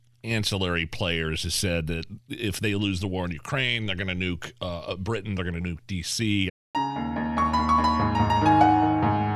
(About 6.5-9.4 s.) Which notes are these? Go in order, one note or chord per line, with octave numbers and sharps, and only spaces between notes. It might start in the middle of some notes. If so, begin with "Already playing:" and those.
C#3 A#5
D#2
D#2
D#2 C#6
B5
D#2
C#6
D#2
B5
G#2
A#5
G#2
A#5
D#3 G#5
D#3 F#5
D#3
G#2